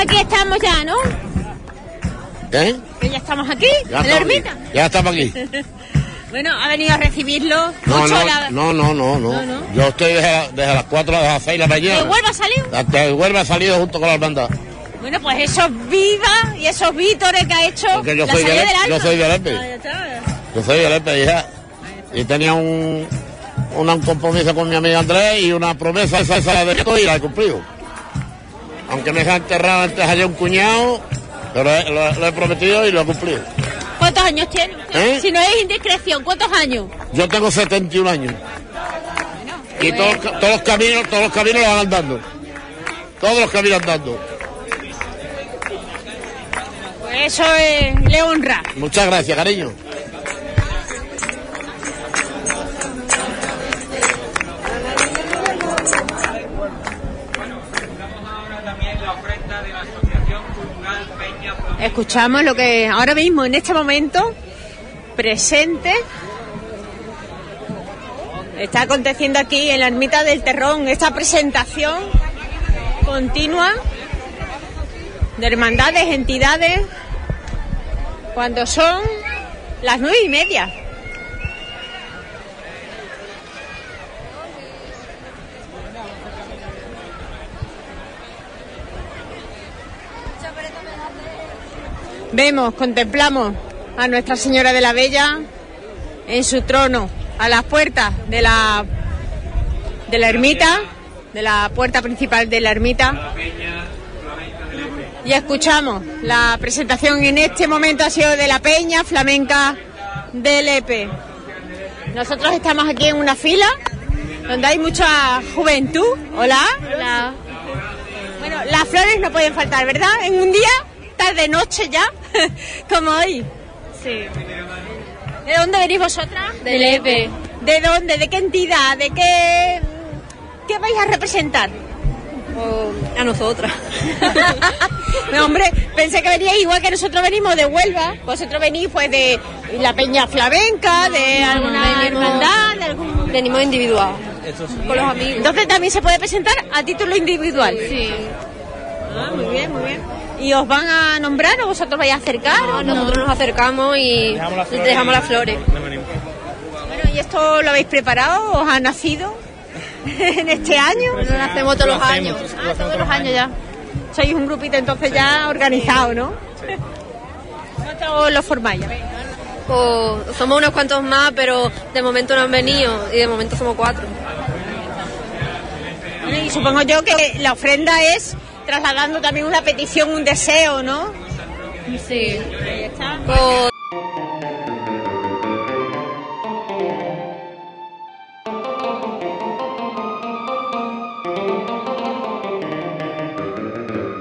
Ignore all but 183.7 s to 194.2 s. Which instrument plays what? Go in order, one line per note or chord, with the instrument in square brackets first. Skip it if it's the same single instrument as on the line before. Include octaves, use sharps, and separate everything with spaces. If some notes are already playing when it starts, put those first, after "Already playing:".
Already playing: [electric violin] D6
[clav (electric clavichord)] F3 [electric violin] A#5
[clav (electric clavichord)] D#3
[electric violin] A5
[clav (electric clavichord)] D3
[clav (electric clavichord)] A#2 [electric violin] A#5
[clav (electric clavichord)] A2
G2
G2
[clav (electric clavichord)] A2 [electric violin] D6
[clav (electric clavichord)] C3
[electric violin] C6
[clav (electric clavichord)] D3
[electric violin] A#5
[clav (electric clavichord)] A3
[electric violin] A5
[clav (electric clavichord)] G3
F3
[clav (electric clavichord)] D#3 [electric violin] G5
[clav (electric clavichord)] F3
[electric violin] A5
A5
G5
[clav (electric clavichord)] A3 [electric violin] D6
[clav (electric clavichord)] C4
C4
A#3
A3
[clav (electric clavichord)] F3 [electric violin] A#5
[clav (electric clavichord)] A3
[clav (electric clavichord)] C4 [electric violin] C6
[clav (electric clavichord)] A#3
[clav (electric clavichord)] A3 [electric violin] D#6
[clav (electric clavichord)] A#3
[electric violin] D6
[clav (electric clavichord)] C4
[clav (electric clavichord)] A#3 [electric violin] D#6
[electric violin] D6
[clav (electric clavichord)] F3
G3
[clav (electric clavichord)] A3 [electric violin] D6
[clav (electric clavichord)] A#3
[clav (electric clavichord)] C4 [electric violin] C6
[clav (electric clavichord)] A#3
C4
[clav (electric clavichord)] A3 [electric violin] D6
[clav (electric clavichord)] G3
[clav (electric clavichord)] D#3 [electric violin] D6
[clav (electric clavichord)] D#3
F3
[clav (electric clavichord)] D#3 [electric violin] D6
[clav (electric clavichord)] D#3
[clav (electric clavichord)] G2 [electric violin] D#6
[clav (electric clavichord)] A2
A#2
A2
G2